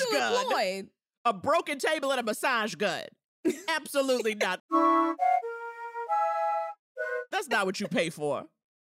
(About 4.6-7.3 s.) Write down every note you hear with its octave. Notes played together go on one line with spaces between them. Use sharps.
D4 E4 C#6 E6
C#5 F5 F#5
A#4
E5 G#5 E6
B4 C5 D#5 F#6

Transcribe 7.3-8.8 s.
That's not what you pay for. And